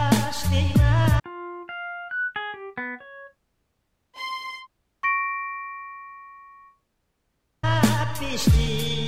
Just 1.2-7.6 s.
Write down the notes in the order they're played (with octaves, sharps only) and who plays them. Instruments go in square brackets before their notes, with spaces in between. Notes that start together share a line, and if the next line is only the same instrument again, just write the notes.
[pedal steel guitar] F4
F5
F#6
G#4
G4
B3
C#5
[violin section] C6
[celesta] C#6 A#6 D7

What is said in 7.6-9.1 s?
άπιστη